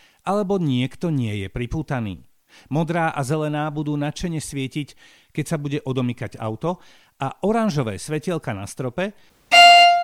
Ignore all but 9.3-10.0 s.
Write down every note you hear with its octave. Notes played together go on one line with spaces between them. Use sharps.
F5